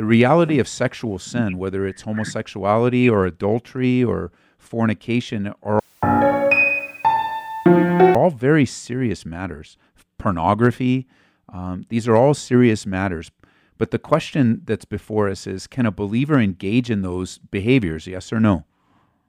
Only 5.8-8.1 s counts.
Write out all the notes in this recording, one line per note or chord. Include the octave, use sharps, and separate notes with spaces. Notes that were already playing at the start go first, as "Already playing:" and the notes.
A#1
C#5
D#7
A5
F3
F#4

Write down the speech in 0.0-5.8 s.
reality of sexual sin, whether it's homosexuality or adultery or fornication, are